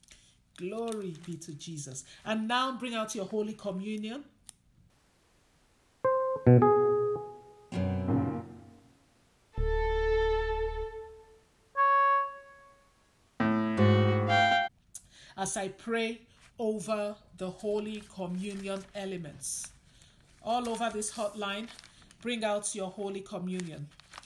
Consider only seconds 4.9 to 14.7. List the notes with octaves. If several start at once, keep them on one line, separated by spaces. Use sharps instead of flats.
C5
B2
G#4
F#2 B2 C4
D#2 A#2 C#3
D1 A4
C#5
A2
G#2 F#4
F5 G5